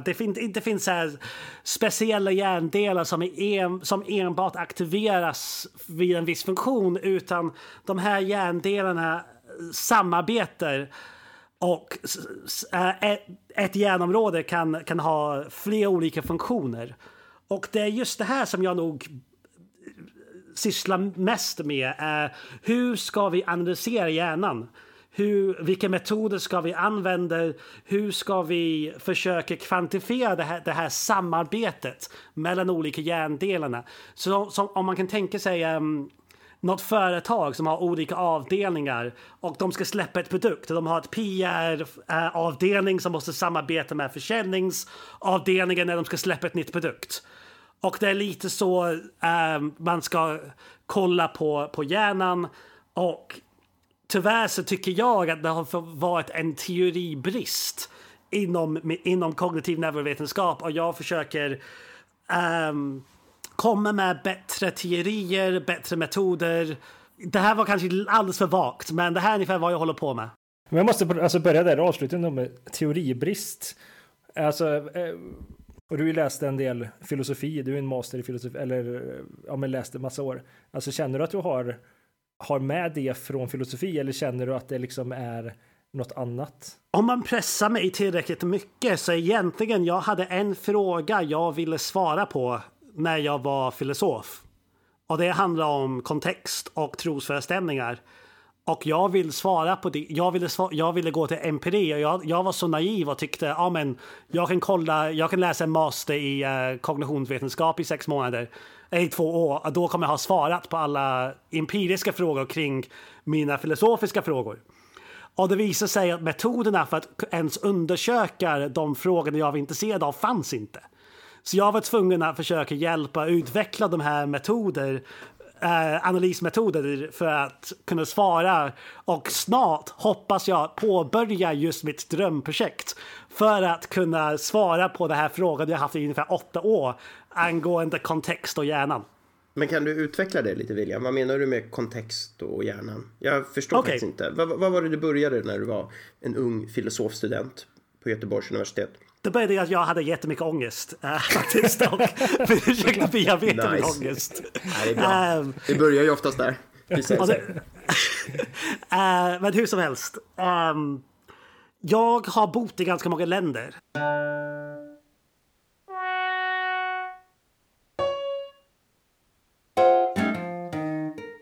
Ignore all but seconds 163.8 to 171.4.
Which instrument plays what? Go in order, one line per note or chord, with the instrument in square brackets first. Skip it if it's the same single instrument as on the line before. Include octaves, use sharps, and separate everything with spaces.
[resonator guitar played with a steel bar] D3
[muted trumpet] F#4
[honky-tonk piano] C#5
[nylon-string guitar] F4 G#4 C5 E5 F#5
G3 A3 A#3 C#4 D#4
F3
D#3
A#4